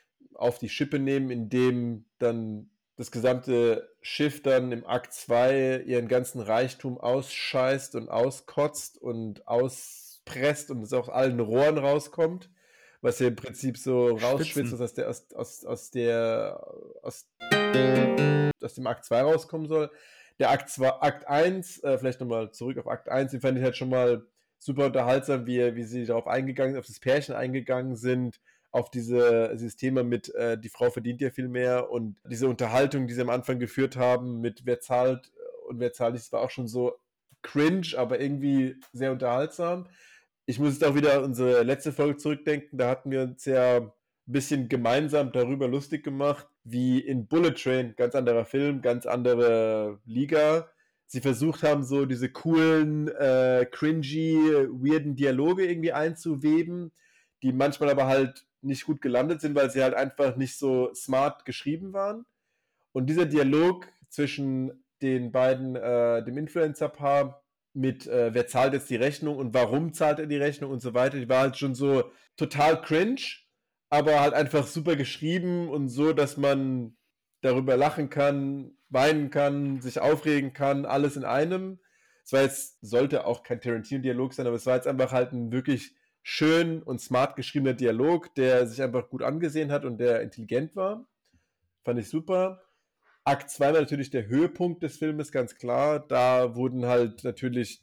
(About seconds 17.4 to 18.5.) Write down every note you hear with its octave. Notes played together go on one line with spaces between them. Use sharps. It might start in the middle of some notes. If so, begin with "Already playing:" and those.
Already playing: F5
G#3 D#5 G5
C3
G3 A#3
D3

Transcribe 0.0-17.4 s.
auf die Schippe nehmen, indem dann das gesamte Schiff dann im Akt 2 ihren ganzen Reichtum ausscheißt und auskotzt und auspresst und es aus allen Rohren rauskommt was ja im Prinzip so rausschwitzt, was aus der, aus, aus, aus der, aus,